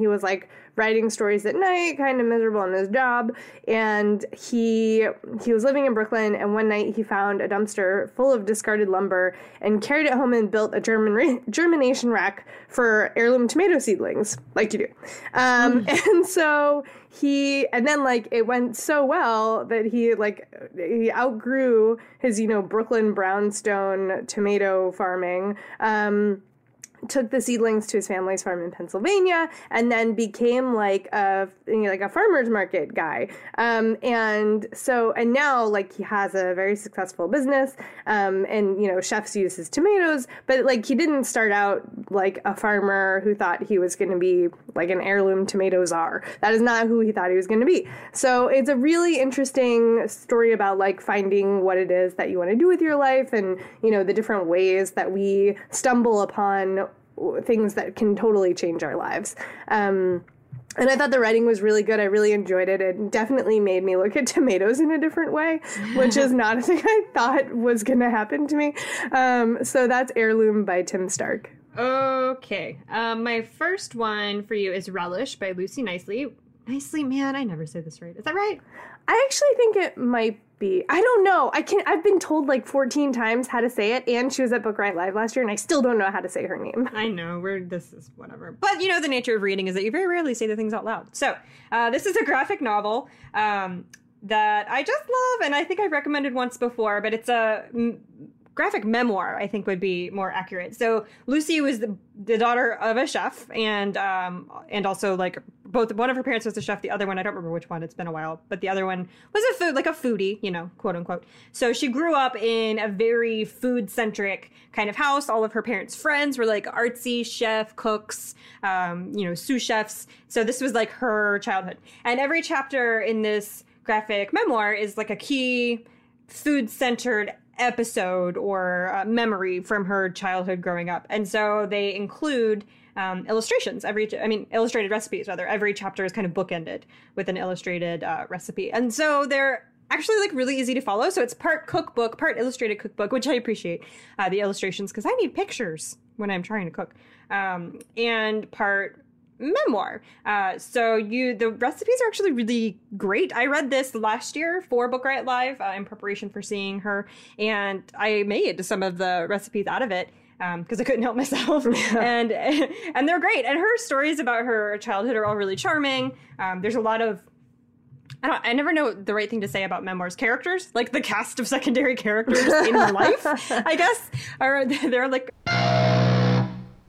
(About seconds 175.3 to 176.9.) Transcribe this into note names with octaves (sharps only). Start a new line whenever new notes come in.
B1 F5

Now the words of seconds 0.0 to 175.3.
He was like writing stories at night, kind of miserable in his job. And he he was living in Brooklyn, and one night he found a dumpster full of discarded lumber and carried it home and built a German germination rack for heirloom tomato seedlings, like you do. Um, mm. And so he and then like it went so well that he like he outgrew his you know Brooklyn brownstone tomato farming. Um, took the seedlings to his family's farm in Pennsylvania, and then became like a you know, like a farmer's market guy. Um, and so and now like he has a very successful business, um, and you know chefs use his tomatoes, but like he didn't start out like a farmer who thought he was going to be like an heirloom tomato czar. That is not who he thought he was going to be. So it's a really interesting story about like finding what it is that you want to do with your life, and you know the different ways that we stumble upon things that can totally change our lives. Um, and I thought the writing was really good. I really enjoyed it. It definitely made me look at tomatoes in a different way, which is not a thing I thought was going to happen to me. Um, so that's Heirloom by Tim Stark. Okay. Um, my first one for you is Relish by Lucy Nicely. Nicely, man, I never say this right. Is that right? I actually think it might be. I don't know. I can I've been told like 14 times how to say it, and she was at Book Riot Live last year, and I still don't know how to say her name. I know. We're this is whatever. But you know the nature of reading is that you very rarely say the things out loud. So uh, this is a graphic novel. Um, that I just love, and I think I've recommended once before, but it's a m- graphic memoir, I think would be more accurate. So Lucy was the, the daughter of a chef, and um, and also like both one of her parents was a chef, the other one I don't remember which one. It's been a while, but the other one was a food like a foodie, you know, quote unquote. So she grew up in a very food centric kind of house. All of her parents' friends were like artsy chef cooks, um, you know, sous chefs. So this was like her childhood, and every chapter in this graphic memoir is like a key food centered episode or uh, memory from her childhood growing up. And so they include um, illustrations every, I mean, illustrated recipes rather. Every chapter is kind of bookended with an illustrated uh, recipe. And so they're actually like really easy to follow. So it's part cookbook, part illustrated cookbook, which I appreciate uh, the illustrations because I need pictures when I'm trying to cook, um, and part memoir. Uh, so you the recipes are actually really great. I read this last year for Book Riot Live uh, in preparation for seeing her, and I made some of the recipes out of it because um, I couldn't help myself, and and they're great. And her stories about her childhood are all really charming. Um, there's a lot of I don't. I never know the right thing to say about memoirs. Characters, like the cast of secondary characters in her life, I guess, are they're like